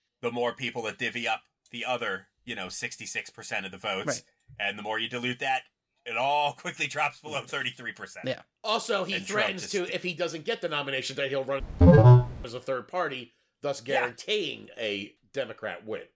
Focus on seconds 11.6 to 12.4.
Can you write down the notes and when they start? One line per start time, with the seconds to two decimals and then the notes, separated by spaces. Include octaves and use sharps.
11.80 F2
11.86 F3
11.91 D3
11.97 A2
12.02 B2